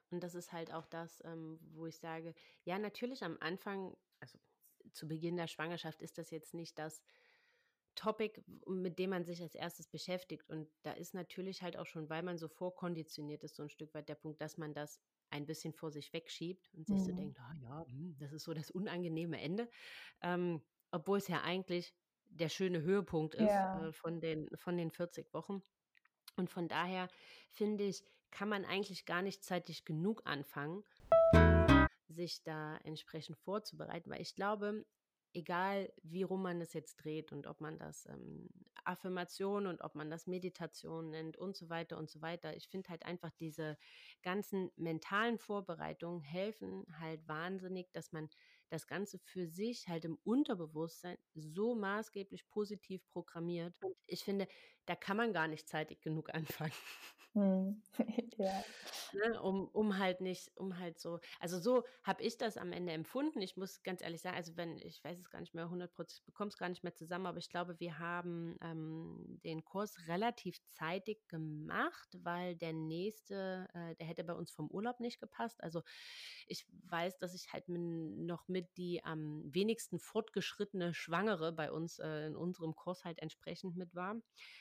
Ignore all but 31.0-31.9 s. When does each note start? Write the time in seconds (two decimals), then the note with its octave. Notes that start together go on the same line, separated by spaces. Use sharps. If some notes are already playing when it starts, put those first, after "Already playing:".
31.12 E5
31.33 E2 F#3 A3 E4
31.68 C2 G3 C#4 D#4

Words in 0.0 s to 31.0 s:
Und das ist halt auch das, ähm, wo ich sage, ja, natürlich am Anfang, also zu Beginn der Schwangerschaft ist das jetzt nicht das Topic, mit dem man sich als erstes beschäftigt. Und da ist natürlich halt auch schon, weil man so vorkonditioniert ist, so ein Stück weit der Punkt, dass man das ein bisschen vor sich wegschiebt und sich mhm. so denkt, ah ja, hm, das ist so das unangenehme Ende. Ähm, obwohl es ja eigentlich der schöne Höhepunkt ist ja. äh, von, den, von den 40 Wochen. Und von daher finde ich, kann man eigentlich gar nicht zeitig genug anfangen,